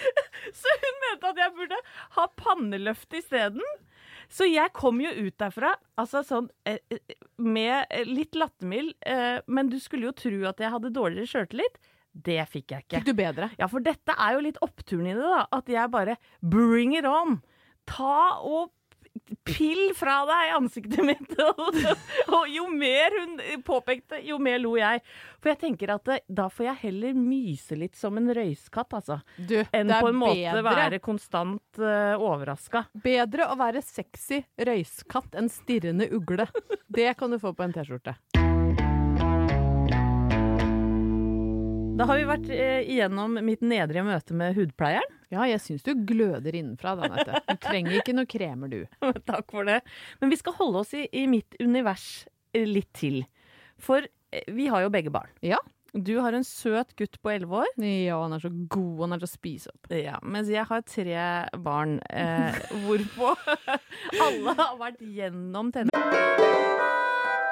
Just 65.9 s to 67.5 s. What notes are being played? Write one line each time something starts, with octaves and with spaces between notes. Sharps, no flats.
D4 B4 C5 D#5 E5
F#4 A#4 C#5
G4 A4 D#5 B5
D4 C5
B4 D#5
E5 G5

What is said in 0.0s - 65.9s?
Så hun mente at jeg burde ha panneløft isteden. Så jeg kom jo ut derfra altså sånn, eh, eh, med eh, litt lattermild, men du skulle jo tro at jeg hadde dårligere sjøltillit. Det fikk jeg ikke. Fikk du bedre? Ja, for dette er jo litt oppturen i det, da. At jeg bare bring it on. Ta og pill fra deg i ansiktet mitt. Og, og jo mer hun påpekte, jo mer lo jeg. For jeg tenker at eh, da får jeg heller myse litt som en røyskatt, altså. Du, Enn på en måte bedre, være konstant uh, overraska. bedre å være sexy røyskatt enn stirrende ugle. Det kan du få på en T-skjorte. Da har vi vært eh, igjennom mitt nedre møte med hudpleieren. Ja, jeg syns du gløder innenfra, da, Nette. Du trenger ikke noe kremer, du. Takk for det. Men vi skal holde oss i, i mitt univers eh, litt til. For eh, vi har jo begge barn. Ja. Du har en søt gutt på elleve år. Ja, han er så god, han er til å spise opp. Ja, mens jeg har tre barn, eh, hvorpå alle har vært gjennom tenåringsalderen.